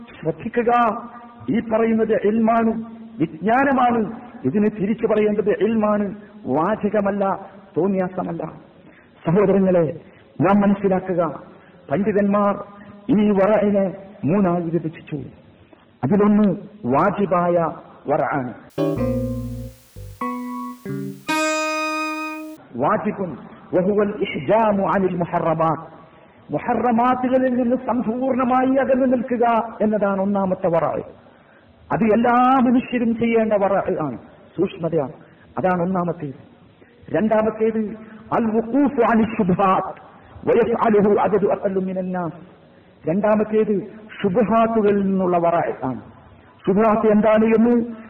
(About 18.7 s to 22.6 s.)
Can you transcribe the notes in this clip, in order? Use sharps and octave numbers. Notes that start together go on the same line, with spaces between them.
D#3 D4 E4 G4 C#5
A#1 A#2 A#3 B3 C5
G1
B3 B5 C#6
C#3 G3
D#4 D#6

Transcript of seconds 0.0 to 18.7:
ശ്രദ്ധിക്കുക. ഈ പറയുന്നത് എൽമാണ് വിജ്ഞാനമാണ്. ഇതിന് തിരിച്ചു പറയേണ്ടത് എൽമാണ് വാചകമല്ല തോന്നിയാസമല്ല. സഹോദരങ്ങളെ നാം മനസ്സിലാക്കുക. പണ്ഡിതന്മാർ ഈ വറയിനെ മൂന്നായി വിഭജിച്ചു. അതിലൊന്ന് വാജിബായ വറാണ്